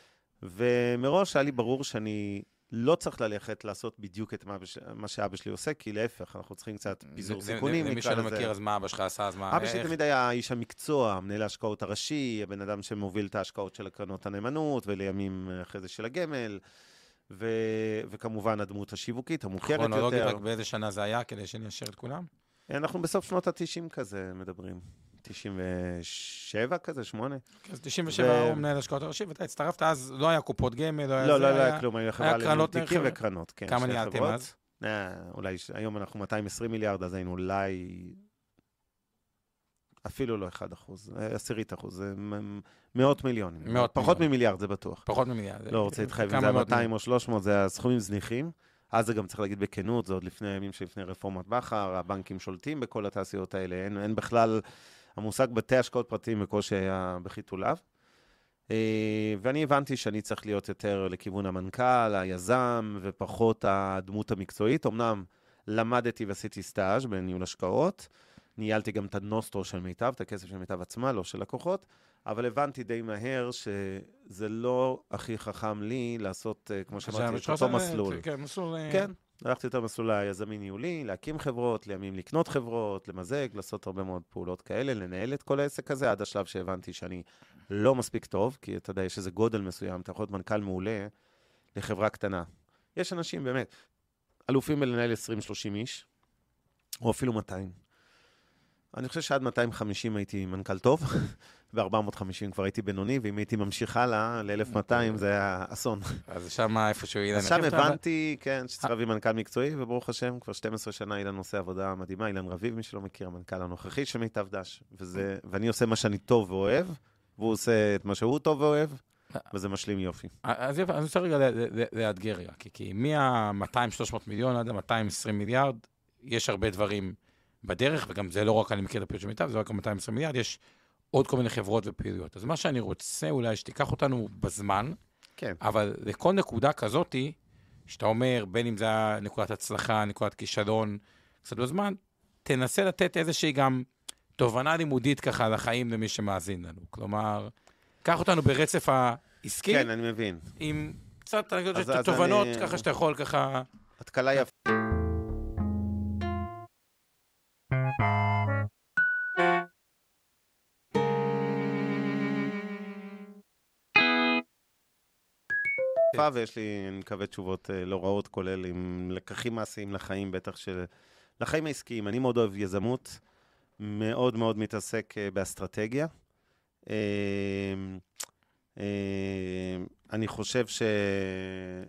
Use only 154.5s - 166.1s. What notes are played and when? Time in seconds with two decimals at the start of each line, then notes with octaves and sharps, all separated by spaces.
154.66 A2 F4 G4
154.91 E2
155.28 D1
155.57 F2 G#3
156.21 F4
157.72 C3
157.84 G#5
157.99 G#2 F5 A5 B5
158.46 C#4 D5
158.97 F#6
159.37 F3 F#4
160.95 C#3 G3 G#3 A#4
163.96 B3 E4 G#4
165.50 G#6
165.65 C#7
165.78 C5
165.96 E5